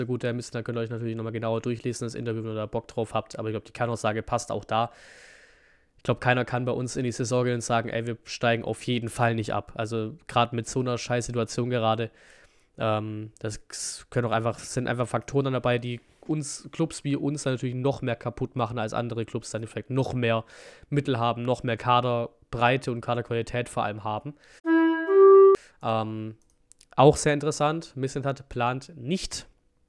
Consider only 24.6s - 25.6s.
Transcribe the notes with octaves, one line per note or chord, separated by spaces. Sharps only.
E4
G4